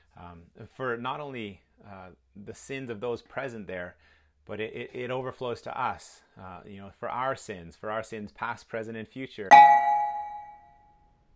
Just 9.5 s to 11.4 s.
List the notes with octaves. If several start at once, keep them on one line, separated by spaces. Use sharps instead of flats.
F5 G#5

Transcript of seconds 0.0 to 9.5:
um, for not only uh, the sins of those present there, but it, it, it overflows to us, uh, you know, for our sins, for our sins past, present, and future.